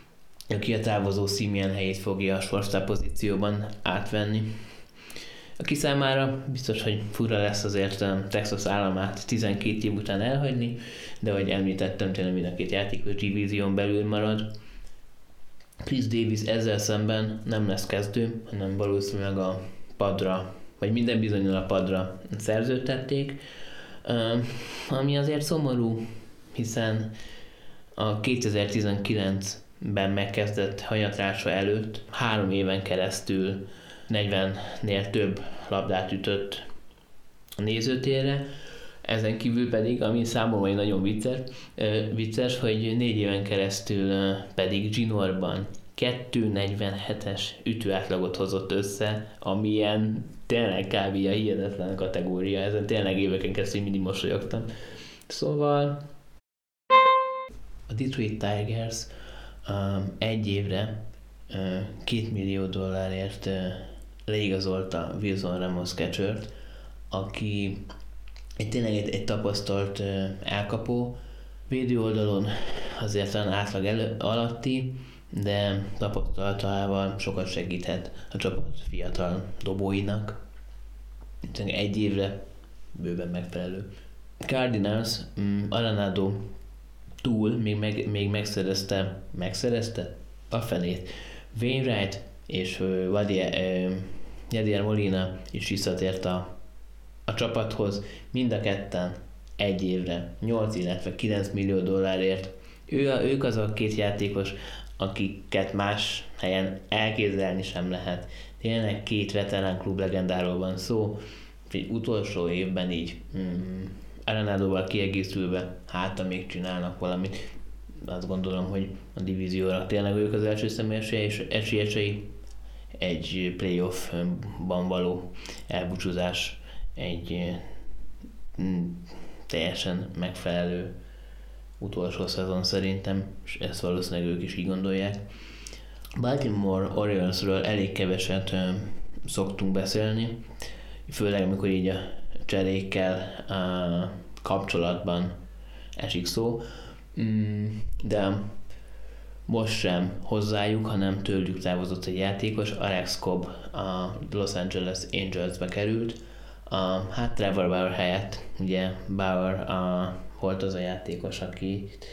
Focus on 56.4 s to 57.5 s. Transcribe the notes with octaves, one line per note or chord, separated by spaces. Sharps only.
C5